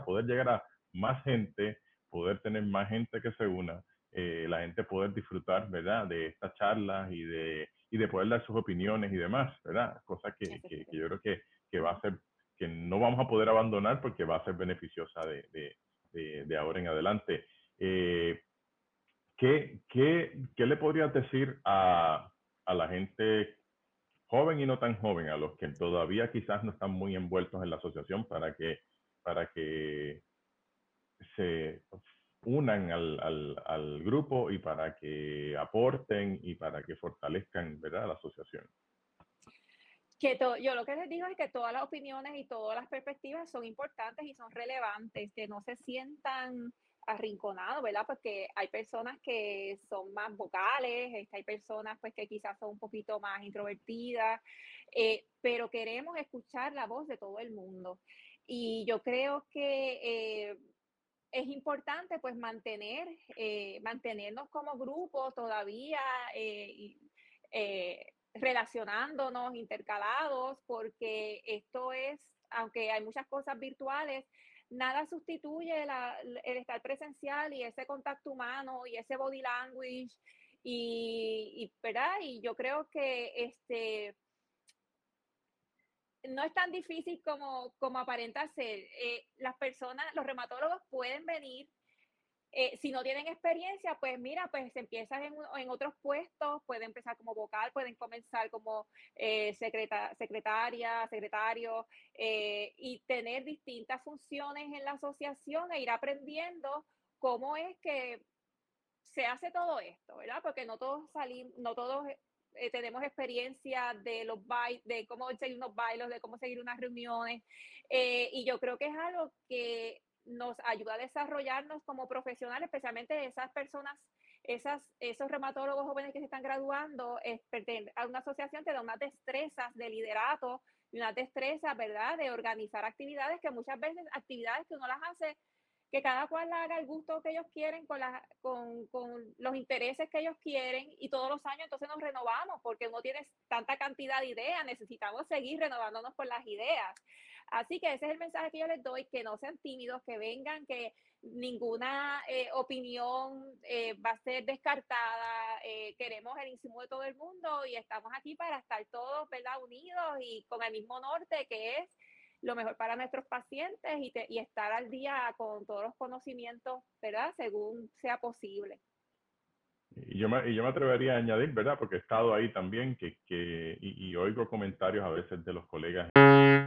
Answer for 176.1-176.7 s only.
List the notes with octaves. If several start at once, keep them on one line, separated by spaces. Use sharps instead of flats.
C#3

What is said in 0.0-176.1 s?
Poder llegar a más gente, poder tener más gente que se una, la gente poder disfrutar, ¿verdad? De estas charlas y de y de poder dar sus opiniones y demás, ¿verdad? Cosa que, yo creo que, que, va a ser, que no vamos a poder abandonar porque va a ser beneficiosa de, de, de, ahora en adelante. Eh, ¿qué, qué, qué, le podrías decir a, a la gente joven y no tan joven, a los que todavía quizás no están muy envueltos en la asociación para que, para que se unan al, al, al, grupo y para que aporten y para que fortalezcan ¿verdad? la asociación. Que yo lo que les digo es que todas las opiniones y todas las perspectivas son importantes y son relevantes, que no se sientan arrinconados, ¿verdad? Porque hay personas que son más vocales, este, hay personas pues que quizás son un poquito más introvertidas, eh, pero queremos escuchar la voz de todo el mundo. Y yo creo que eh, es importante pues mantener, eh, mantenernos como grupo todavía eh, eh, relacionándonos, intercalados, porque esto es, aunque hay muchas cosas virtuales, nada sustituye el estar presencial y ese contacto humano y ese body language y, ¿verdad? y yo creo que este no es tan difícil como, como aparenta ser. Eh, las personas, los reumatólogos pueden venir, eh, si no tienen experiencia, pues mira, pues empiezan en, en otros puestos, pueden empezar como vocal, pueden comenzar como eh, secretaria, secretario, y tener distintas funciones en la asociación e ir aprendiendo cómo es que se hace todo esto, ¿verdad? Porque no todos salimos, no todos eh, tenemos experiencia de los de cómo seguir unos bailos, de cómo seguir unas reuniones. Eh, y yo creo que es algo que nos ayuda a desarrollarnos como profesionales, especialmente esas personas, esas, esos reumatólogos jóvenes que se están graduando, a una asociación te da unas destrezas de liderato y unas destrezas, ¿verdad?, de organizar actividades que muchas veces, actividades que uno las hace que cada cual haga el gusto que ellos quieren con, la, con, con, los intereses que ellos quieren y todos los años entonces nos renovamos porque uno tiene tanta cantidad de ideas, necesitamos seguir renovándonos con las ideas. Así que ese es el mensaje que yo les doy, que no sean tímidos, que vengan, que ninguna eh, opinión eh, va a ser descartada, eh, queremos el insumo de todo el mundo y estamos aquí para estar todos ¿verdad? unidos y con el mismo norte que es lo mejor para nuestros pacientes y, y estar al día con todos los conocimientos, ¿verdad? Según sea posible. Y yo, me, y yo me atrevería a añadir, ¿verdad? Porque he estado ahí también que, que y, oigo comentarios a veces de los colegas